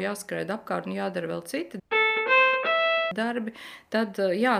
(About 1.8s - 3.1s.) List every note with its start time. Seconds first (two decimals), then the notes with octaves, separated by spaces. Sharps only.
1.91 A4
2.28 C5
2.66 E5